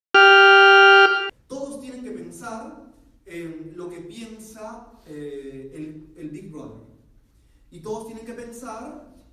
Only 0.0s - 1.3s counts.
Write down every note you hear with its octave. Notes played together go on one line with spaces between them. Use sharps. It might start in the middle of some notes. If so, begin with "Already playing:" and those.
G4 F6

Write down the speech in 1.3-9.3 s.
Todos tienen que pensar en lo que piensa eh, el, el, Big Brother. Y todos tienen que pensar,